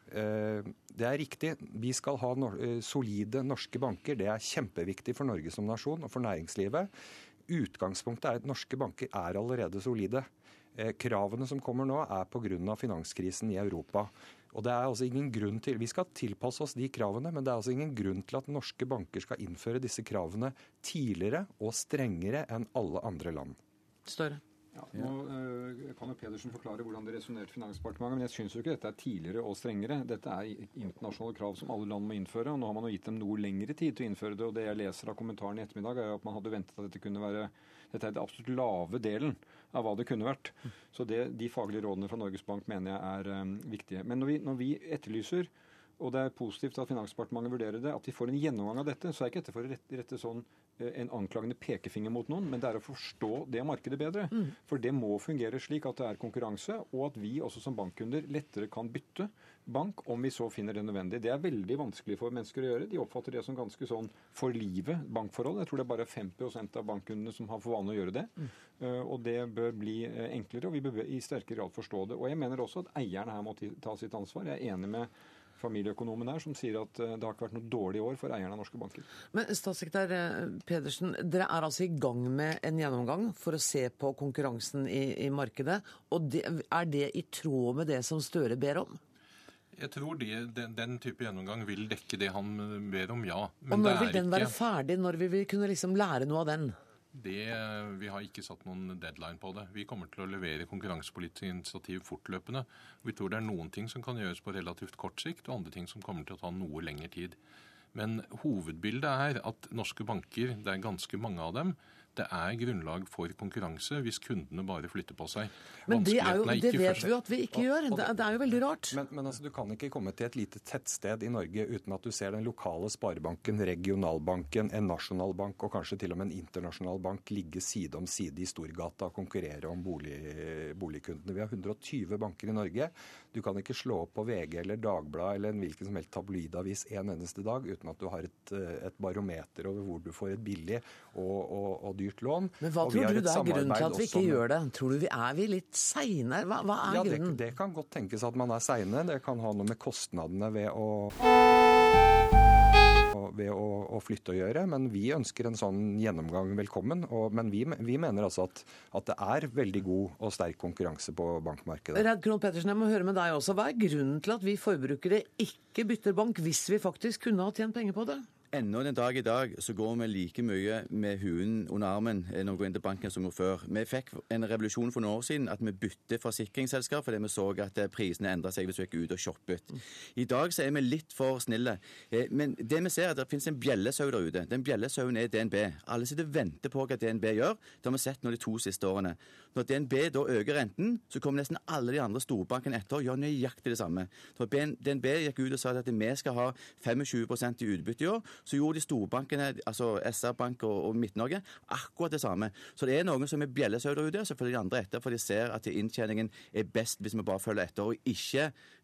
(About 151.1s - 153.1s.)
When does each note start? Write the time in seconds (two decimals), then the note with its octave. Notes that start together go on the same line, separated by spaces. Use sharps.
151.22 B3 A4
151.93 D#1 G5
152.32 G#1 E2 G5
152.73 G#4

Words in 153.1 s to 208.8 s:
ved å, å flytte å gjøre. Men vi ønsker en sånn gjennomgang velkommen. Og, men vi, vi, mener altså at, at, det er veldig god og sterk konkurranse på bankmarkedet. Redd Krohn Pettersen, jeg må høre med deg også. Hva er grunnen til at vi forbrukere ikke bytter bank, hvis vi faktisk kunne ha tjent penger på det? Ennå den dag i dag så går vi like mye med huen under armen eh, når vi går inn til banken som før. Vi fikk en revolusjon for noen år siden at vi bytte forsikringsselskap fordi vi så at eh, prisene endra seg hvis vi gikk ut og shoppet. I dag så er vi litt for snille. Eh, men det vi ser er at det finnes en bjellesau der ute. Den bjellesauen er DNB. Alle sitter og venter på hva DNB gjør. Det har vi sett nå de to siste årene. Når DNB da øker renten, så kommer nesten alle de andre storbankene etter og gjør nøyaktig det samme. Når DNB gikk ut og sa at vi skal ha 25 i utbytte i år, så gjorde de storbankene, altså SR-Bank og, og Midt-Norge, akkurat det samme. Så det er noen som er bjellesau ute, og så følger de andre etter, for de ser at inntjeningen er best hvis vi bare følger etter, og ikke